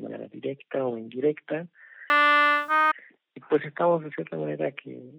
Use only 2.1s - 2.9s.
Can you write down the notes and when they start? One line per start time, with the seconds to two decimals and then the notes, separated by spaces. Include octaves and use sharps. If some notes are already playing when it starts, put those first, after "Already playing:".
Already playing: D4
2.69 D#4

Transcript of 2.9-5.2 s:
y pues estamos de cierta manera que